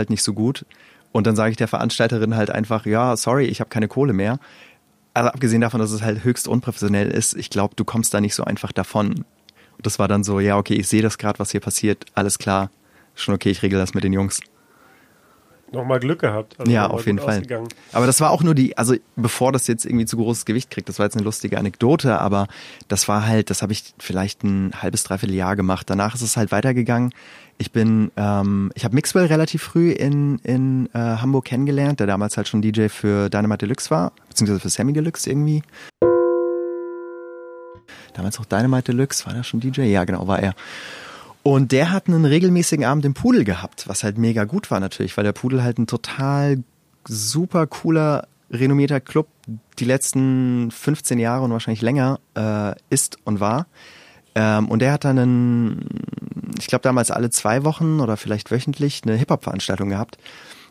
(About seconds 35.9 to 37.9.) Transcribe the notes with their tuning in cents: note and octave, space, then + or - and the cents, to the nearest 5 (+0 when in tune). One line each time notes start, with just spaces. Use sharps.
F4 +0 B4 +15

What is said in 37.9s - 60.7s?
Damals auch Dynamite Deluxe, war der schon DJ? Ja, genau, war er. Und der hat einen regelmäßigen Abend im Pudel gehabt, was halt mega gut war natürlich, weil der Pudel halt ein total super cooler, renommierter Club die letzten 15 Jahre und wahrscheinlich länger äh, ist und war. Ähm, und der hat dann, einen, ich glaube damals alle zwei Wochen oder vielleicht wöchentlich eine Hip-Hop-Veranstaltung gehabt.